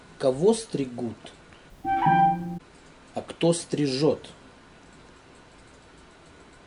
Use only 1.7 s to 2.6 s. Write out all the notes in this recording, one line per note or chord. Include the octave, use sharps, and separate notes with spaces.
E4 G5
B5
F3 G5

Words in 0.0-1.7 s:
кого стригут,